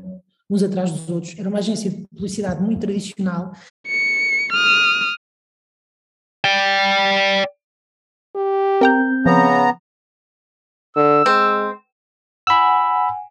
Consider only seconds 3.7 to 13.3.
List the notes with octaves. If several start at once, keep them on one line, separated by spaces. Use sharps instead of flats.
C#7
D#6 F6
D5 G5
G4
C4 A#4 G5 A#5 G6
C#3 F3 B3 A#5
D3 E6
G#3 C4
F#5 G#5 B5 E6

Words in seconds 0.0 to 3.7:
uns atrás dos outros, era uma agência de publicidade muito tradicional,